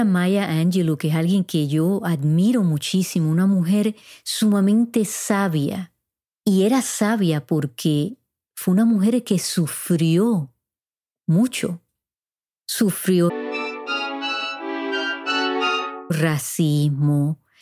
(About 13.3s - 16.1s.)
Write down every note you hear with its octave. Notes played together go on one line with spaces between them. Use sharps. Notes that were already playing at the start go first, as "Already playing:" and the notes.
Already playing: B3 D4 F#4 A4
D6 E6
C#4 E4 G#4 D#6 F6
E6 F#6
C#4 E4 G4
F6 G6
C#4 F#4 A4 E6 F#6
D#6 F6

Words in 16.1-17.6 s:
racismo,